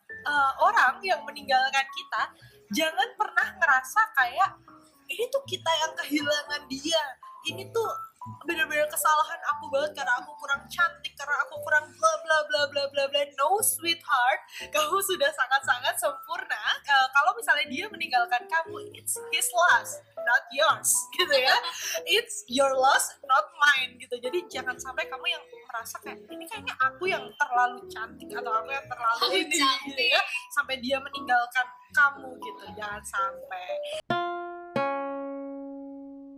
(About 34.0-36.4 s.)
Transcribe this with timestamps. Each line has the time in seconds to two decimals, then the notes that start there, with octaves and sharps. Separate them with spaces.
34.10 F4
34.76 C#4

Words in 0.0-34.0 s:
uh, orang yang meninggalkan kita, jangan pernah ngerasa kayak ini tuh kita yang kehilangan dia. Ini tuh bener-bener kesalahan aku banget karena aku kurang cantik, karena aku kurang bla bla bla bla bla bla. No sweetheart, kamu sudah sangat-sangat sempurna. Uh, kalau misalnya dia meninggalkan kamu, it's his loss, not yours, gitu ya. It's your loss, not mine, gitu. Jadi jangan sampai kamu yang merasa kayak ini kayaknya aku yang terlalu cantik atau aku yang terlalu Terlalu ini, cantik. gitu ya. Sampai dia meninggalkan kamu gitu, jangan sampai.